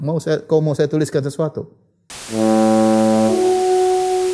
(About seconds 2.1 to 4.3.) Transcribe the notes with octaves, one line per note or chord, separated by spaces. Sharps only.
A2
F#4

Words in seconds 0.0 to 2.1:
Mau saya, kau mau saya tuliskan sesuatu